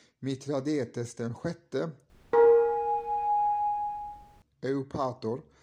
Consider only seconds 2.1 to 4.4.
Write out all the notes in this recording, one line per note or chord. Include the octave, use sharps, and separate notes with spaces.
A#4 G#5